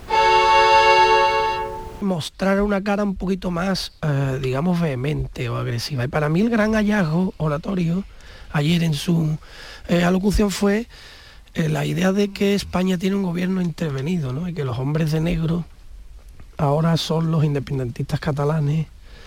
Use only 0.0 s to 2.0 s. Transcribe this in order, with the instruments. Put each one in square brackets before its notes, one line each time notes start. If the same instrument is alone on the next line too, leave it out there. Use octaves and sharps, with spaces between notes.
[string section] F#4 A4 C#5